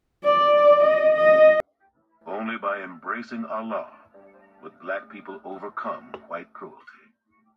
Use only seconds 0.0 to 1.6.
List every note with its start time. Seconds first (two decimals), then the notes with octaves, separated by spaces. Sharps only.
0.24 D5
0.82 D#5
1.16 D#5